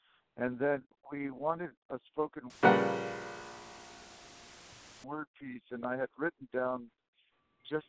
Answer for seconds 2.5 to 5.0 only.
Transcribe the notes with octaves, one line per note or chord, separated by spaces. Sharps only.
A#1 C#3 G3 A#4 B4 F#5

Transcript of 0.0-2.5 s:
and then we wanted a spoken